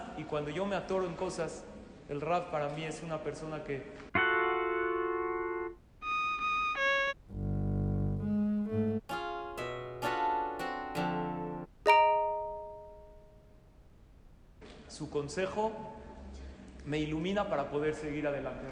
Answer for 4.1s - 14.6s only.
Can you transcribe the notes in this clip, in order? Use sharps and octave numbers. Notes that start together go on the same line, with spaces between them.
F4 F#4 A4 F#5
D#6
D#6
C#5
G1
G#3
G#2 A3
C#4 F4 G#4
B2 E5
C#4 D4 F4 F#4 A4 B4
C4 F#4
F2 D3 C4
G#4 D#5 A#5 D7